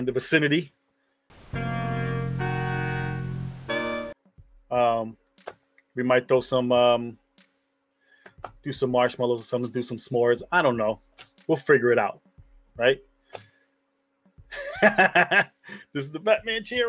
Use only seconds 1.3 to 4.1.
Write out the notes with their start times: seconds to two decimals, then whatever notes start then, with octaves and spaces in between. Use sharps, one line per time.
1.53 F1 B2 A#3
2.39 D#3 F#4
3.68 A#2 D#4 D5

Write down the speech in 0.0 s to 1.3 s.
the vicinity.